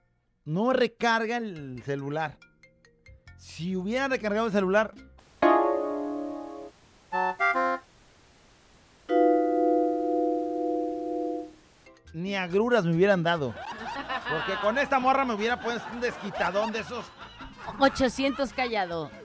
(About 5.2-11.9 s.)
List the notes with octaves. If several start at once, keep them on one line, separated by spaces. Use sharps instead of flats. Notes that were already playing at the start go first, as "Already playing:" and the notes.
D4 E4 F4 G#4 C#5 D#5
F#3 A5
G4 F5
C4 F4
D#4 F4 F#4 B4 F5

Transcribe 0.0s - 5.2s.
no recarga el celular. Si hubiera recargado el celular,